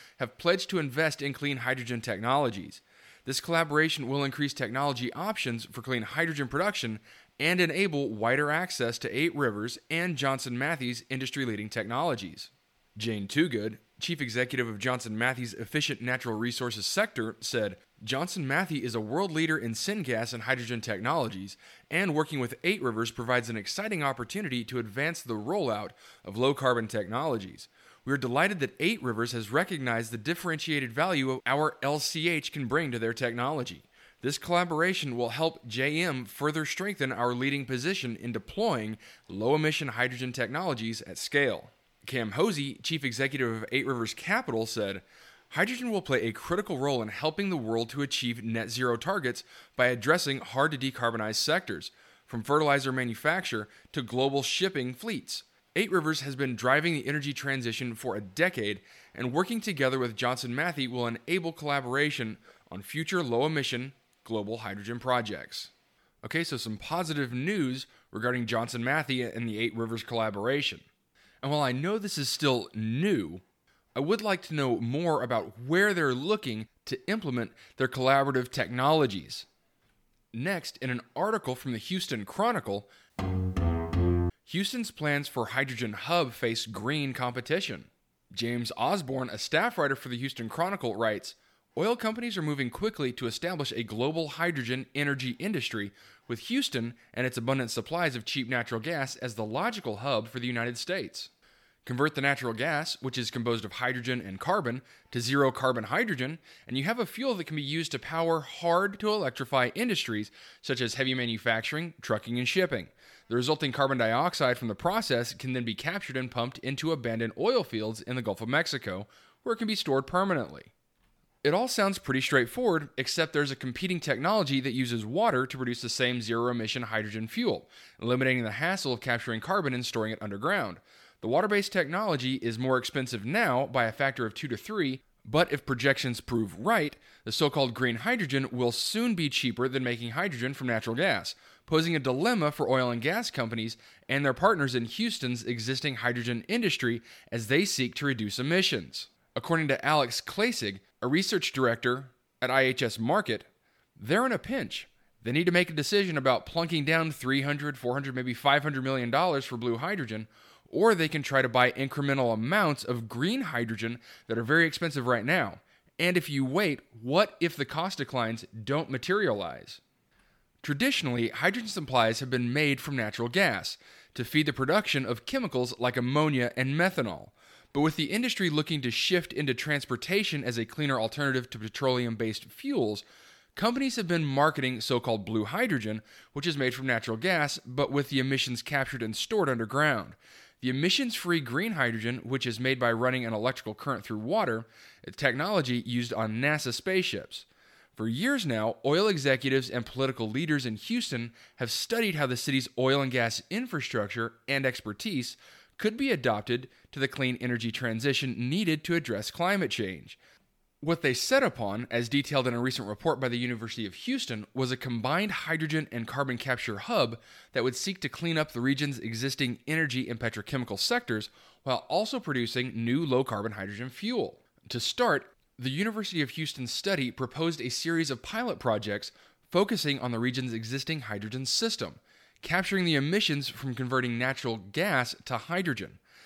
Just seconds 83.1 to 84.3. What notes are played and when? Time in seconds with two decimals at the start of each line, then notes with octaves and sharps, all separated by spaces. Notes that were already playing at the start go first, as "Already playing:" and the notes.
83.19 F#2
83.57 E2
83.93 F2